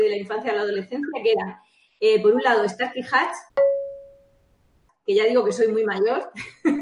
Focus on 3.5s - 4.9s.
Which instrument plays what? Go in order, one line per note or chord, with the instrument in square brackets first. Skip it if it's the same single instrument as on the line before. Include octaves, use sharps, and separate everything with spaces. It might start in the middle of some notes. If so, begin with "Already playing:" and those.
[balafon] C#5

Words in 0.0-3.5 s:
de la infancia a la adolescencia, que eran, por un lado, Starsky Hatch,